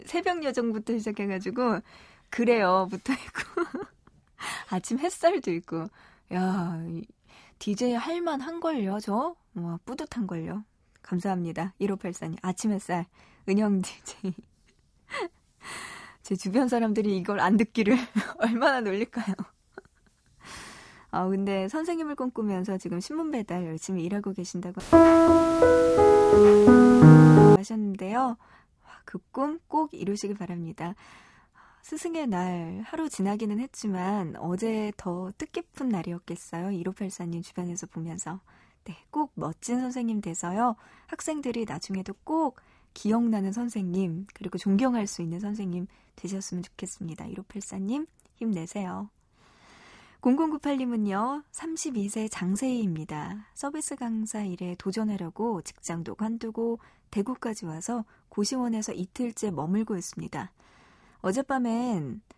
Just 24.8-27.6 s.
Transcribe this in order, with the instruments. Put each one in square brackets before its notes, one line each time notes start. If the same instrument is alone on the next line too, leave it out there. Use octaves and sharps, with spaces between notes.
[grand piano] E4
E4
B4
G#4
G#3
B3
D#3
G#3